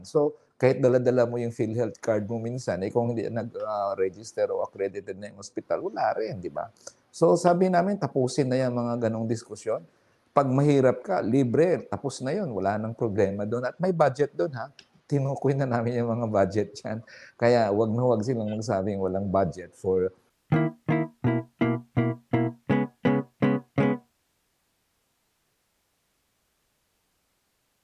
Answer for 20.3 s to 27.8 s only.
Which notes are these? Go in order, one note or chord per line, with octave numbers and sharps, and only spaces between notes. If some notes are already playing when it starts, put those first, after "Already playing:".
D#3 A#3 E4
D#3 A#3 E4
B2 A#3 E4
B2 A#3 E4
B2 A#3 E4
B2 A#3 E4
C#3 G#3 B3
C#3 G#3 B3
C#3 G#3 B3
C#3 G#3 B3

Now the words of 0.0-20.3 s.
So, kahit dala-dala mo yung PhilHealth card mo minsan, eh kung hindi nag-register uh, o accredited na yung hospital, wala rin, di ba? So, sabi namin, tapusin na yung mga ganong diskusyon. Pag mahirap ka, libre, tapos na yun, wala nang problema doon. At may budget doon, ha? Tinukoy na namin yung mga budget dyan. Kaya wag na wag silang magsabing walang budget for